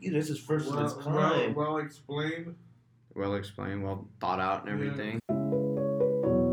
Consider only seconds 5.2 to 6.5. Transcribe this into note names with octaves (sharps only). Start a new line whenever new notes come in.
C#3 G#3 E4 E5
B4
C#5
B4
E2 B2 F#3 B3 E4 C#5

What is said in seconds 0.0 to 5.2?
Either this is first of Well, its kind. well explained. well explained, well thought out and everything.